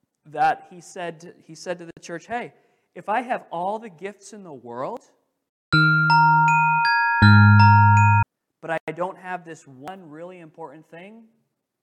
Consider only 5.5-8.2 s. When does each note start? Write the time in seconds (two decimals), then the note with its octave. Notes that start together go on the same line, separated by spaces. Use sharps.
5.73 D#3 F6
6.10 A#5
6.48 D#7
6.85 G#6
7.22 G#2 F6
7.60 A#5
7.97 D#7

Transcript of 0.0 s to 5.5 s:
that he said, he said to the church, Hey, if I have all the gifts in the world,